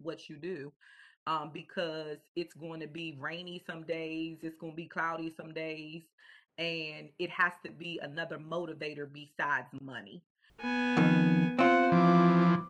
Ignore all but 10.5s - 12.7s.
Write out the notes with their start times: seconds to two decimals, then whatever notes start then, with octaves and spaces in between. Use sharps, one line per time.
10.60 B3 G#5
10.97 F2 D#3
11.59 C4 F4 C5 F#5
11.92 E3 F3 D6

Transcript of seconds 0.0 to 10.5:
what you do um, because it's going to be rainy some days, it's going to be cloudy some days, and it has to be another motivator besides money.